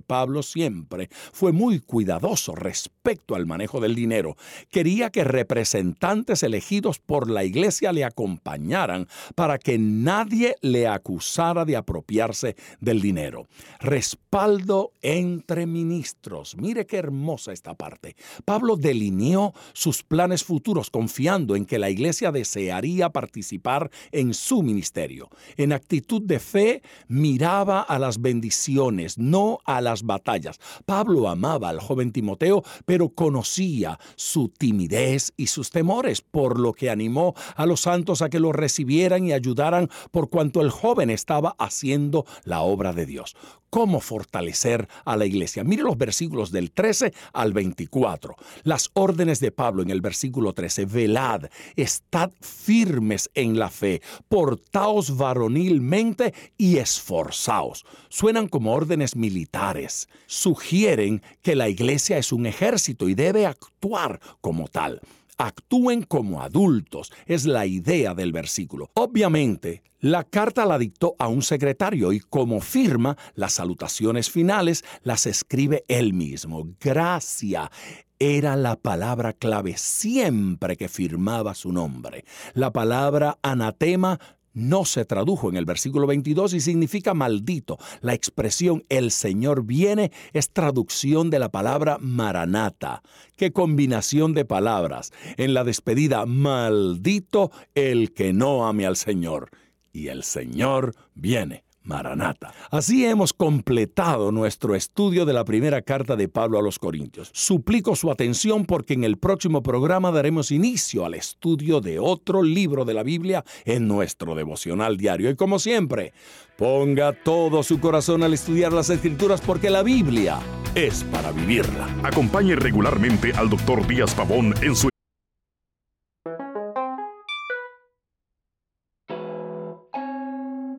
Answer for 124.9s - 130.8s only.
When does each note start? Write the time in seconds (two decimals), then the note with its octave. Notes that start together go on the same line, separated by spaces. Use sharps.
126.26 E3
126.39 C#4
126.55 G#3
126.76 C4
126.98 G#4
127.29 D6
127.50 B4
129.10 E3 G#3 E4 F#4 B4 C#5
129.94 C4 C#5 G#5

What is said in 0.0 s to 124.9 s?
Pablo siempre fue muy cuidadoso respecto al manejo del dinero. Quería que representantes elegidos por la iglesia le acompañaran para que nadie le acusara de apropiarse del dinero. Respaldo entre ministros. Mire qué hermosa esta parte. Pablo delineó sus planes futuros confiando en que la iglesia desearía participar en su ministerio. En actitud de fe miraba a las bendiciones, no a las batallas. Pablo amaba al joven Timoteo, pero conocía su timidez y sus temores, por lo que animó a los santos a que lo recibieran y ayudaran por cuanto el joven estaba haciendo la obra de Dios cómo fortalecer a la iglesia. Mire los versículos del 13 al 24. Las órdenes de Pablo en el versículo 13. Velad, estad firmes en la fe, portaos varonilmente y esforzaos. Suenan como órdenes militares. Sugieren que la iglesia es un ejército y debe actuar como tal actúen como adultos, es la idea del versículo. Obviamente, la carta la dictó a un secretario y como firma, las salutaciones finales las escribe él mismo. Gracia era la palabra clave siempre que firmaba su nombre. La palabra anatema no se tradujo en el versículo 22 y significa maldito. La expresión el Señor viene es traducción de la palabra maranata. Qué combinación de palabras. En la despedida, maldito el que no ame al Señor. Y el Señor viene. Maranata. Así hemos completado nuestro estudio de la primera carta de Pablo a los Corintios. Suplico su atención porque en el próximo programa daremos inicio al estudio de otro libro de la Biblia en nuestro devocional diario. Y como siempre, ponga todo su corazón al estudiar las escrituras porque la Biblia es para vivirla. Acompañe regularmente al doctor Díaz Pavón en su